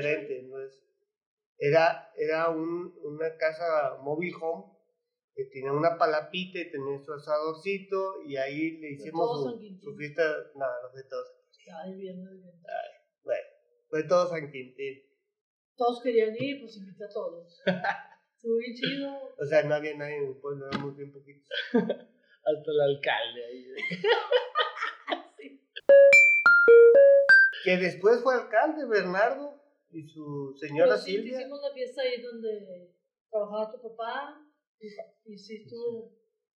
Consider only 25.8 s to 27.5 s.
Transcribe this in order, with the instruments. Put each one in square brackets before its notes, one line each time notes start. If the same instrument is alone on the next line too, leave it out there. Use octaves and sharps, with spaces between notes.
[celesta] C#5
D7
F6
A#4
C#5
G6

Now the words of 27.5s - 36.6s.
Que después fue alcalde, Bernardo, y su señora Pero sí, Silvia. hicimos la fiesta ahí donde trabajaba tu papá. Y, y sí, estuvo.